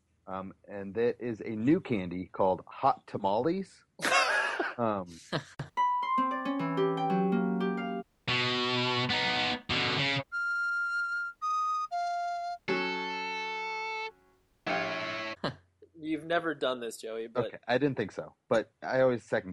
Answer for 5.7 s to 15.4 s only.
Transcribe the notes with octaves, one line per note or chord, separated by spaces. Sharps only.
B5
C6
C4
D5
C#4
E3
G4
G5
F#3
A#3
G4
F5
B2
B3 D#4
B2 D3
C#3
F6
D#6
F5
F#3 C#4 A4
A#1 E4 G4 C#5 F5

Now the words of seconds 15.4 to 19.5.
You've never done this, Joey, but okay, I didn't think so, but I always second